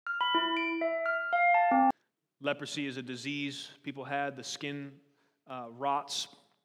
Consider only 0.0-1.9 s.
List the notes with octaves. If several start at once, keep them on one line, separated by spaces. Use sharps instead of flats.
F6
B5
E4
D7
E5
F6
F5
A5
C4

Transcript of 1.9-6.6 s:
Leprosy is a disease people had. The skin uh, rots,